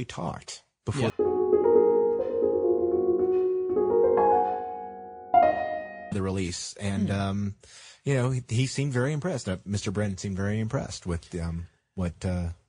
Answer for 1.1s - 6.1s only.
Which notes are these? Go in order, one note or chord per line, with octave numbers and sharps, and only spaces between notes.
G#4
F#4
G#4
A#4
G#4
C5
A#4
G#4
F#4
F4
F4
F#4
F4
F#4
F#4
G#4
A#4
C5
G#5
F#5
F5
D#5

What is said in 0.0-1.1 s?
talked before Yeah.